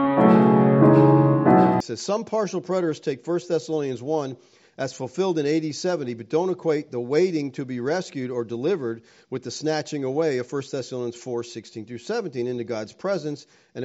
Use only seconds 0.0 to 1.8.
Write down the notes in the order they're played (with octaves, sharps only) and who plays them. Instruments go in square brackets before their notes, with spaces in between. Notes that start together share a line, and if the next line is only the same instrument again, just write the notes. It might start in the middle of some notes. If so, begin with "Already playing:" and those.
Already playing: [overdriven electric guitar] C#3
[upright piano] B2 F#3 A3 E4
E3 G#3 D#4
B2 F#3 B3 E4